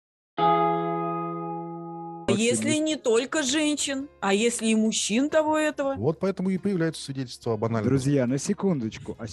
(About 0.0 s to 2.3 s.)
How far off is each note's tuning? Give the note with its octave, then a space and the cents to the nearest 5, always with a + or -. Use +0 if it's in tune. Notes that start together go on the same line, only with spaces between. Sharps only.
E3 +40 G#4 +0 F5 -40